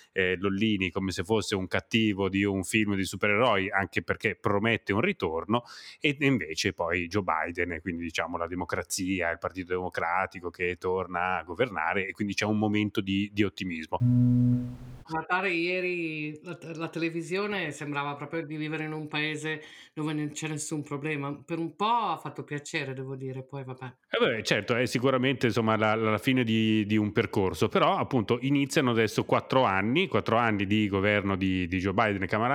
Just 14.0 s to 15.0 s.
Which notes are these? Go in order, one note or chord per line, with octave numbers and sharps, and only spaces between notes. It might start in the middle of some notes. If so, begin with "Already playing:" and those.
Already playing: B2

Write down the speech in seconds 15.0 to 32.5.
Guardare ieri la, la, televisione sembrava proprio di vivere in un paese dove non c'è nessun problema. Per un po' ha fatto piacere, devo dire, poi vabbè. Eh beh, certo, è sicuramente insomma la, la fine di, di un percorso, però appunto iniziano adesso quattro anni, quattro anni di governo governo di, di Joe Biden e Kamala